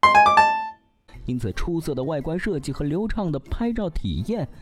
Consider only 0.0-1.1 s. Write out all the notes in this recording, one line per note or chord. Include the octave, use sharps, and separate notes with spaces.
C6
G#5
D6
A5